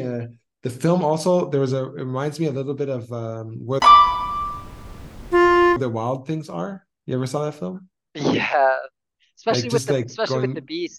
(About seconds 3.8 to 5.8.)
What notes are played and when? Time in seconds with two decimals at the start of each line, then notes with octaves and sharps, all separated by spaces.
3.82 B5 C#6 D6
5.32 F4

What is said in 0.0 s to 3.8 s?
Uh, the film also there was a it reminds me a little bit of um, Where